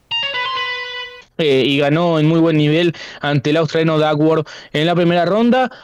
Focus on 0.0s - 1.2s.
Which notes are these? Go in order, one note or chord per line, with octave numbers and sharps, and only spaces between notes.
A#5
C#5
B4
C6
B4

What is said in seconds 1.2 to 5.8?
eh, y ganó en muy buen nivel ante el australiano Dagworth en la primera ronda.